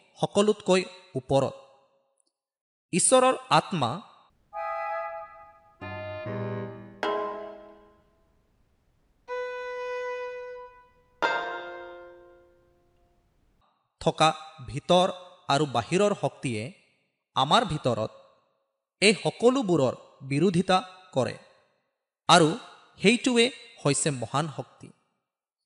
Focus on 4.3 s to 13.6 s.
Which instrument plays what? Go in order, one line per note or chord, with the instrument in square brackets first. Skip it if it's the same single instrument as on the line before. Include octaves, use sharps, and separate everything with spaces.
[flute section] E5 G5 G#5 D#6
[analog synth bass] G2 [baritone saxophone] F4 [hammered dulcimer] D#5 F#5 A5
[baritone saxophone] E2 [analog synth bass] A#2 [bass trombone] G3
[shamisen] G#3 E4
[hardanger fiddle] B4
[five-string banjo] F4 A#4 C5